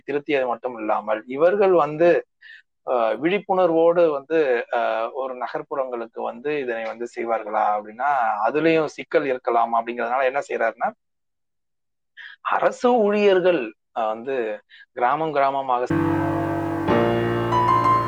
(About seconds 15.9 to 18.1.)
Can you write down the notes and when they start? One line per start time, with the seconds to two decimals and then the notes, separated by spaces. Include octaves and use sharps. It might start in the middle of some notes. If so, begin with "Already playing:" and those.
Already playing: G1 G2 E3
16.88 A#1 A#2
17.52 B5
17.68 C6
17.84 C6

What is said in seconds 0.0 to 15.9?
திருத்தியது மட்டும் இல்லாமல் இவர்கள் வந்து விழிப்புணர்வோடு வந்து ஒரு நகர்ப்புறங்களுக்கு வந்து இதனை வந்து செய்வார்களா அப்படின்னா அதுலயும் சிக்கல் இருக்கலாம் அப்படிங்கிறதுனால என்ன செய்யறாருன்னா அரசு ஊழியர்கள் வந்து கிராமம் கிராமமாக